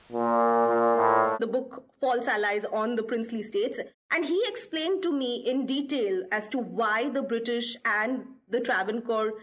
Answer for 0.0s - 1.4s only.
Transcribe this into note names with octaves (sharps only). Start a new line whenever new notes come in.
A#2
A#2
A2